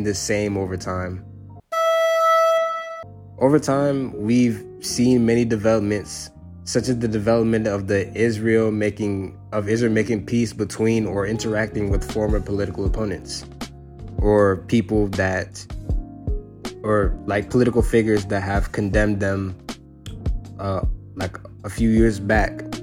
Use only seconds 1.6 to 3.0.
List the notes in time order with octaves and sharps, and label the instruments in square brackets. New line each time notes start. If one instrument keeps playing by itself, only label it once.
[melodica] E5